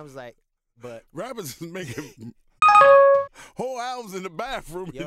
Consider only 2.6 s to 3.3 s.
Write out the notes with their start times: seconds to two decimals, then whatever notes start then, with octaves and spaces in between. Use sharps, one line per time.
2.62 D#6
2.68 G#5
2.75 D#6
2.81 C#5